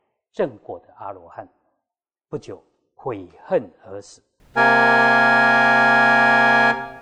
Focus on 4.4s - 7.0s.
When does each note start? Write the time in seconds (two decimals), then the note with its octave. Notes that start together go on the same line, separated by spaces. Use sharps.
4.56 C3 A#3 A#4 G#5